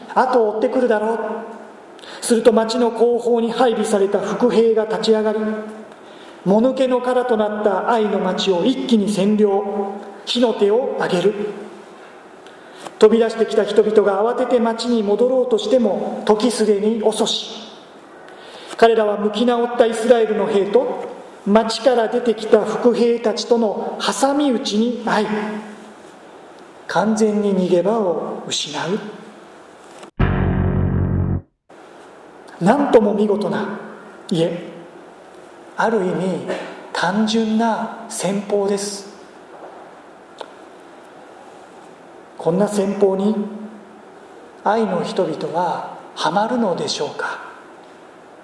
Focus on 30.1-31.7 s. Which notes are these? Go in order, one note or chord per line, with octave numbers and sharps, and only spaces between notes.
F#1 F2 G#2